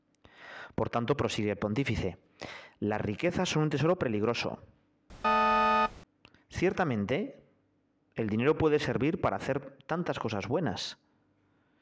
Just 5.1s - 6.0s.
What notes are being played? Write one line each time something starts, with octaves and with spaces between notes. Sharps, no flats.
A3 D#5 F#5 A5 D#6